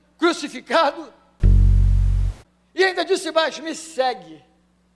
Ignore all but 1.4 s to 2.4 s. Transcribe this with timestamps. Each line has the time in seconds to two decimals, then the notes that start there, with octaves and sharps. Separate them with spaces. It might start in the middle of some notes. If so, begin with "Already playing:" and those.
1.43 F#1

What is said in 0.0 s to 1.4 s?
crucificado,